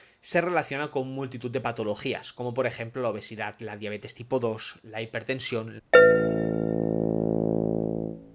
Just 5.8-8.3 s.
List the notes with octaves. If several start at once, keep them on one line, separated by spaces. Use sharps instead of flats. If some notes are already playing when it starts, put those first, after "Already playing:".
A1 B4 E5